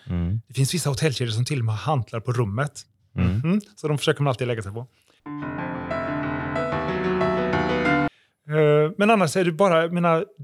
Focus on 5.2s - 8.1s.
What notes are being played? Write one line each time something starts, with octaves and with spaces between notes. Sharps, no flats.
D3
F1
F2
F1
F1 E5
D3
F1
D3
B3 E5
D#2
F#3
F#3
D#2 E5
B3
D#2
B3
D3 F5